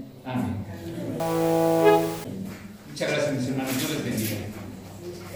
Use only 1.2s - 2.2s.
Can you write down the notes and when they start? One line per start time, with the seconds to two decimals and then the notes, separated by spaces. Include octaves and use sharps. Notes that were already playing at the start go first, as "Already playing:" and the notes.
Already playing: A2 E3
1.82 G#4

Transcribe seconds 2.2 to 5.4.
Muchas gracias, mis hermanos. Dios les bendiga.